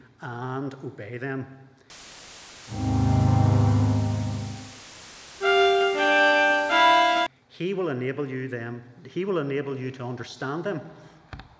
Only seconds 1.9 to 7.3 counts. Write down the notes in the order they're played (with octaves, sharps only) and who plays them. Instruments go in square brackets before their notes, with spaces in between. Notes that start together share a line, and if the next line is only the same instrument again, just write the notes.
[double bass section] D#2 G#2 C3 B3 C4
[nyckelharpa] G4 F5
D4 G5
E4 F5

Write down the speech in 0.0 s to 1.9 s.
and obey them.